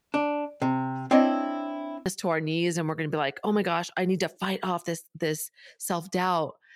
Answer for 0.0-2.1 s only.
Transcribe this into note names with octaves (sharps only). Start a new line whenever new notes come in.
D4
C3
C4 D4 E4 C#5 D#5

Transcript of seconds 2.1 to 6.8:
us to our knees and we're going to be like, "Oh my gosh, I need to fight off this this self doubt."